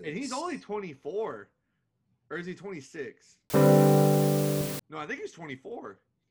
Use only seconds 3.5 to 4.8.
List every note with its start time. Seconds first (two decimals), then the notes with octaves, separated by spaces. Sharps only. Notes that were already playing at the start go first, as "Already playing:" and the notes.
3.54 D3 G3 C4 B4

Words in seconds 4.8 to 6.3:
No, I think he's 24.